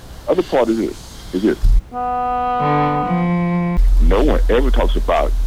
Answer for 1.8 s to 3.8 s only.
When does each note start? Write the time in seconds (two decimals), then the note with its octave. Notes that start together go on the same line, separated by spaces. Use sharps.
1.94 B3
2.61 D3
3.05 F3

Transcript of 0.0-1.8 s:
Other part is this, is this.